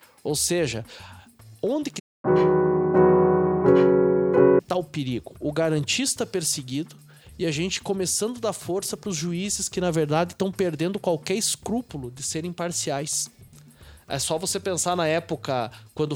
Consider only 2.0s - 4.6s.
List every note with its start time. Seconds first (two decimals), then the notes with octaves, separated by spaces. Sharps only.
2.24 E2 D#3 F#3 B3 F#4
2.94 E2 D#3 F#3 B3 F#4
3.64 C#3 F#3 C#4 F#4 B4
4.34 C#3 F#3 C#4 F#4 B4